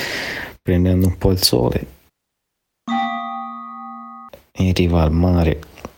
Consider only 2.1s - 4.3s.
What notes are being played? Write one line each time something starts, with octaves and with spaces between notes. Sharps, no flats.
A#3 G5 C#6 D#6 B6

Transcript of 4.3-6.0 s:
in riva al mare